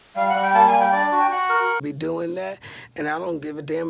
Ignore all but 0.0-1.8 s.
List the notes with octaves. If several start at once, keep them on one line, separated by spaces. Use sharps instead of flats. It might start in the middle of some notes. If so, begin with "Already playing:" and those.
G3 F5
F#5
G3
G5
A#3 A5
G#5
G3
G5
D4 D5
F#4
G5
F#4 F#5
A#4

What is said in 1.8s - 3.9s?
be doing that, and I don't give a damn